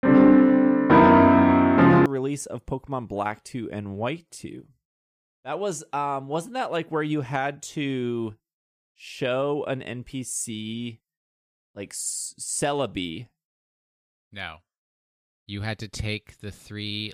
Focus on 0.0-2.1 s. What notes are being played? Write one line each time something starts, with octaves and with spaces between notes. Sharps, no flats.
D3 G3 C4
F#2 D#3 F#3 B3 E4
C#3 F3 G#3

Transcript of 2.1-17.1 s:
release of Pokemon Black 2 and White 2. That was um wasn't that like where you had to show an NPC like Celebi? no. You had to take the three